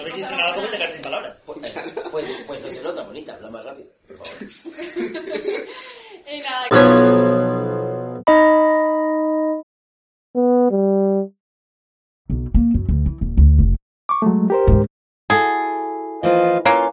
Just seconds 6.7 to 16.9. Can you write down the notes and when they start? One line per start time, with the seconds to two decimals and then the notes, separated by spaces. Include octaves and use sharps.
6.71 B1 B2 F3 B4 C#5
8.27 D#4 D#5 B5
10.35 B3
10.71 G3
12.30 B1
12.54 A#3
12.74 F#2
12.89 D2
13.06 E3
13.21 D#1
13.37 D2
13.59 F1
14.09 C#6 D6
14.22 F#3 G#3 A3
14.50 G4 A#4 C5
14.67 G#2 D3
15.30 E4 F#4 G#4 A4
16.23 E3 F3 A#3 F4 D#5 F5
16.65 E3 A#3 C#4 F4 F5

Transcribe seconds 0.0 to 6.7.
dijiste nada porque te quedaste sin palabras. Pues, pues, pues no se nota, bonita, habla más rápido, por favor. Y nada,